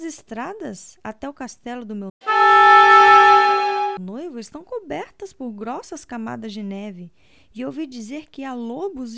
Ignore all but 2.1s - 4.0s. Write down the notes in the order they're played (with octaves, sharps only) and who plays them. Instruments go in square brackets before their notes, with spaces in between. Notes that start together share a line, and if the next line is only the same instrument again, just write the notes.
[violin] G4 G#5 [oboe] A4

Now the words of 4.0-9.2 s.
noivo estão cobertas por grossas camadas de neve e ouvi dizer que há lobos